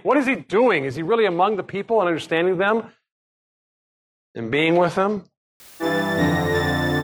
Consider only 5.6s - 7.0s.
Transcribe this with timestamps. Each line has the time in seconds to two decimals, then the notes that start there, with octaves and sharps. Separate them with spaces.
5.80 G2 E3 A6
6.17 F2 D3 A#6
6.51 F2 D3 A6